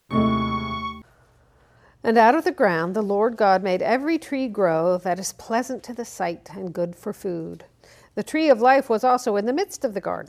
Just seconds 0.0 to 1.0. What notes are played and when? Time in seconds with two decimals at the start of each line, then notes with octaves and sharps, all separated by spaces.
0.11 D#2 C3 G#3 A3 E4 A4 D#5 C#6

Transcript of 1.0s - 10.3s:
And out of the ground the Lord God made every tree grow that is pleasant to the sight and good for food. The tree of life was also in the midst of the garden.